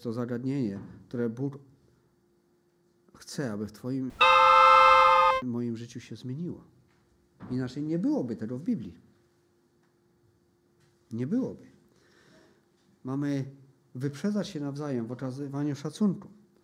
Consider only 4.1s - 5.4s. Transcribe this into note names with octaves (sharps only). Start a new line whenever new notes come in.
C5 A5 D#6 E6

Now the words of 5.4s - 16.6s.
i moim życiu się zmieniło. Inaczej nie byłoby tego w Biblii. Nie byłoby. Mamy wyprzedzać się nawzajem w okazywaniu szacunku.